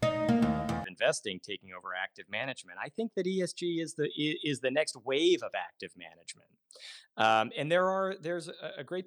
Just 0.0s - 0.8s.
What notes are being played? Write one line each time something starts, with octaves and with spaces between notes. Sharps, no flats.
D#4
A#3
D#2
E2